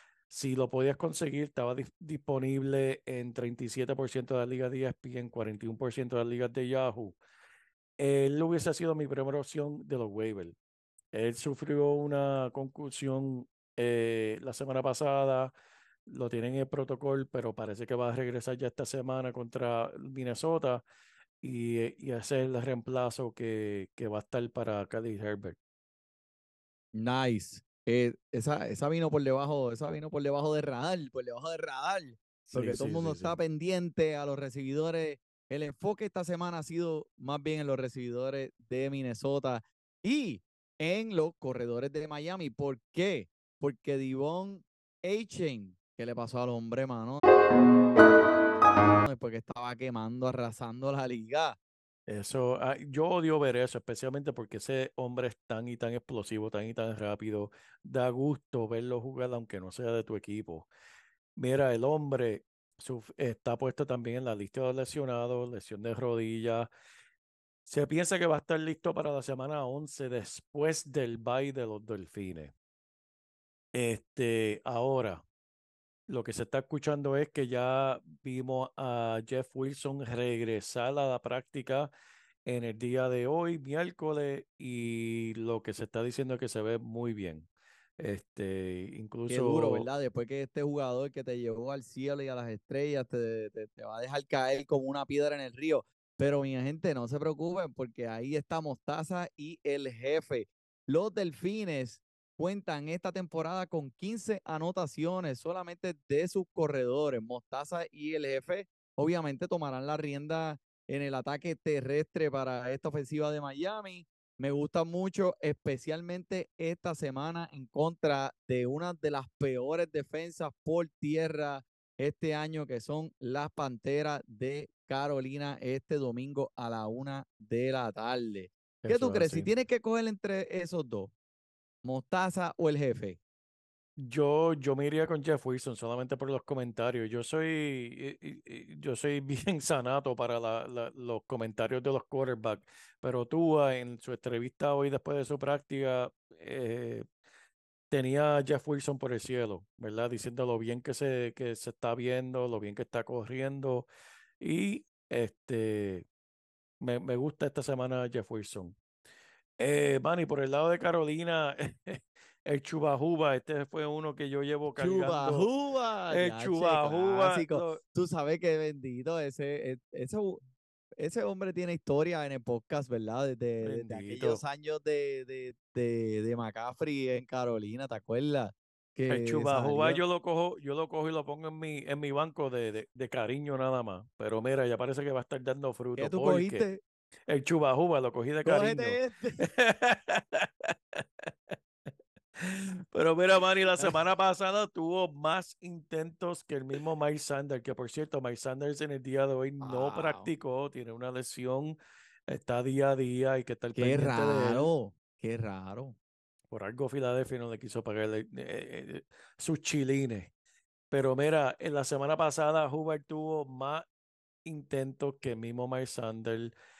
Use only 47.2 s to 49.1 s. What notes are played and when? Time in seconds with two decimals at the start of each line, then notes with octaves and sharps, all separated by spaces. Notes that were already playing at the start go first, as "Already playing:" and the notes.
47.23 F#4 G#4 C5
47.50 B2
47.96 A3 E4 D#5 F#6
48.62 G#5 D#6
48.76 G#2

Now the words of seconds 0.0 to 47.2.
si lo podías conseguir estaba disponible en 37% de la liga de ESPN, 41% de las ligas de Yahoo. Él hubiese sido mi primera opción de los waivers. Él sufrió una concusión eh, la semana pasada, lo tienen en el protocolo, pero parece que va a regresar ya esta semana contra Minnesota y, y hacer el reemplazo que, que va a estar para Khalil Herbert. Nice. Eh, esa, esa vino por debajo, esa vino por debajo de radar, por debajo de radar, porque todo el mundo está pendiente a los recibidores. El enfoque esta semana ha sido más bien en los recibidores de Minnesota y en los corredores de Miami. ¿Por qué? Porque Divon Achen, ¿qué le pasó al hombre, mano?